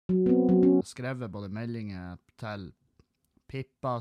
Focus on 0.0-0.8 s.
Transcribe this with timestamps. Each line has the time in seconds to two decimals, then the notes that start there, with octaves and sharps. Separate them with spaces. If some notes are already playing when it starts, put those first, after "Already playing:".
0.09 F#3
0.26 B3 C4
0.49 F#3
0.63 C#4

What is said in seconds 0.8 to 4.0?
har skrevet både meldinger til Pippa,